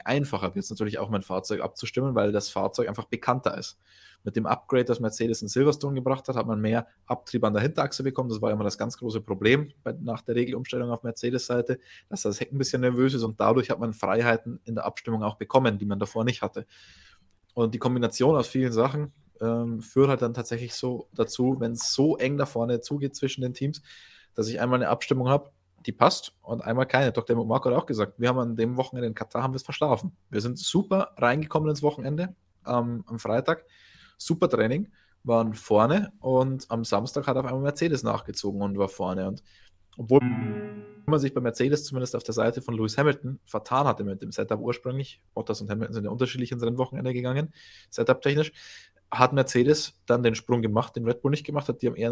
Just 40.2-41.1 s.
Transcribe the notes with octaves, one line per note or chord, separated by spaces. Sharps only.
B2
A2
G#3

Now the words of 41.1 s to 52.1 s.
man sich bei Mercedes zumindest auf der Seite von Lewis Hamilton vertan hatte mit dem Setup ursprünglich, Bottas und Hamilton sind ja unterschiedlich ins Rennwochenende gegangen, Setup-technisch, hat Mercedes dann den Sprung gemacht, den Red Bull nicht gemacht hat, die haben eher